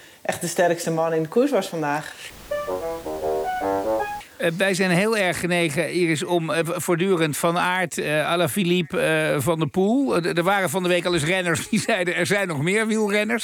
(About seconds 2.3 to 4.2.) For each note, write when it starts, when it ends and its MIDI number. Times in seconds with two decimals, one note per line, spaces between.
2.51 2.64 74
2.68 2.75 42
2.80 2.96 52
3.05 3.15 39
3.21 3.39 39
3.44 3.57 78
3.61 3.78 43
3.84 3.94 45
4.00 4.13 80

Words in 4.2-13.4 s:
Uh, wij zijn heel erg genegen, Iris, om uh, voortdurend Van Aert, uh, Alaphilippe, Van der Poel. er waren van de week al eens renners die zeiden... er zijn nog meer wielrenners.